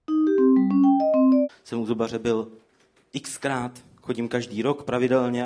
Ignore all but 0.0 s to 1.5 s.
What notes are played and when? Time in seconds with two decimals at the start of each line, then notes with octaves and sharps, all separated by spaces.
0.08 D#4
0.27 G4
0.38 C4
0.56 G3
0.71 C#4
0.84 G5
1.00 D#5
1.14 C4
1.32 D5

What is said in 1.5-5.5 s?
jsem u zubaře byl xkrát, chodím každý rok pravidelně,